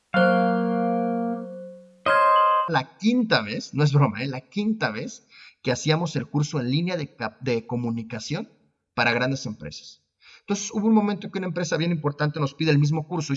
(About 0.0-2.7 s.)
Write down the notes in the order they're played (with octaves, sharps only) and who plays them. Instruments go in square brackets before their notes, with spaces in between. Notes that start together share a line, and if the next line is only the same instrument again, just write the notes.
[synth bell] F#3 C5 [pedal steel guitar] A#3 F5
[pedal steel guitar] C5 D#5 [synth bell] C#5 F6 G#6
[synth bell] F#7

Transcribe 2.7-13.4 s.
la quinta vez, no es broma, ¿eh? la quinta vez que hacíamos el curso en línea de comunicación para grandes empresas. Entonces hubo un momento que una empresa bien importante nos pide el mismo curso y